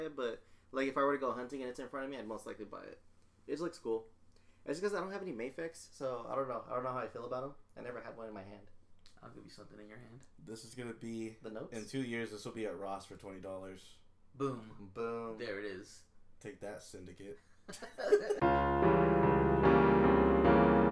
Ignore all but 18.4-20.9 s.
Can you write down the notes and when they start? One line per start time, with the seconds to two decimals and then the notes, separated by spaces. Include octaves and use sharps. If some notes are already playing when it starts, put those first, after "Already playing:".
18.41 C#2 C#4 F4
18.82 C#3 E3 G3
19.23 C#2
19.63 C#3 E3 G3 A#3 C#4
20.04 C#2 C4
20.45 C#3 E3 G3 A#3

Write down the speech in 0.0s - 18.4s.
it, but like if I were to go hunting and it's in front of me, I'd most likely buy it. It just looks cool. It's because I don't have any Mafex, so I don't know. I don't know how I feel about them. I never had one in my hand. I'll give you something in your hand. This is gonna be The notes. in two years. This will be at Ross for twenty dollars. Boom. Boom. There it is. Take that, Syndicate.